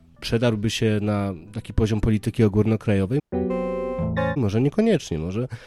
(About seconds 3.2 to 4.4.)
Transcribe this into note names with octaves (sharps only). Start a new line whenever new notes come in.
E2 F#3 B3 G4
F1 C4
E2 A2
C#4 C5 A6 A#6